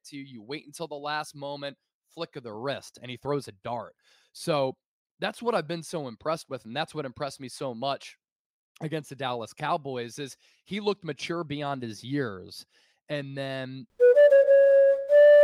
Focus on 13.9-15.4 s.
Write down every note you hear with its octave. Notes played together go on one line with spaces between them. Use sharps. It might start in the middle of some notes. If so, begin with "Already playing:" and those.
B4
D5
C#5
C#5
D5